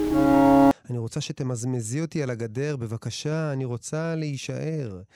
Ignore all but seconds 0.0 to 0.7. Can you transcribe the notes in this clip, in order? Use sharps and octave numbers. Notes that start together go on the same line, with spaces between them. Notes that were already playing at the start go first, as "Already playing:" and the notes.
Already playing: D#4 G#4
C#3 C#4 D#4
A#5